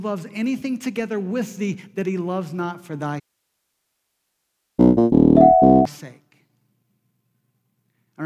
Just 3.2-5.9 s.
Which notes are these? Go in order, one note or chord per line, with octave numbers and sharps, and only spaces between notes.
B1
A#2
D#1
E5 F#5
C2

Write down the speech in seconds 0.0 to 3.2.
loves anything together with thee that he loves not for thy